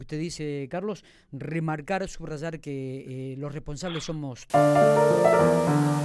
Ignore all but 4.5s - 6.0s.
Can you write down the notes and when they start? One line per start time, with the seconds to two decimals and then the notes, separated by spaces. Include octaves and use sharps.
4.54 D3 D5 F5
4.75 D5 F5
4.81 A3
4.96 A#4 D5
5.10 F3
5.17 D5
5.24 E5
5.33 A#4 D5
5.39 E2
5.67 D3